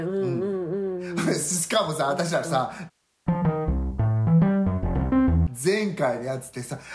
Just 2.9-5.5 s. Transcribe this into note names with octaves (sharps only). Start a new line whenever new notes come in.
F3
D#3
C2
A2
E3
G3
F#2
F1
C2
C4
E2